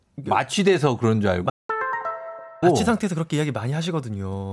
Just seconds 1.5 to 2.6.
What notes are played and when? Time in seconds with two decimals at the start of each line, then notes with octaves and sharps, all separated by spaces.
1.69 A4
1.81 C5
1.93 A#5
2.05 E5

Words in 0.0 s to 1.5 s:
마취돼서 그런 줄 알고.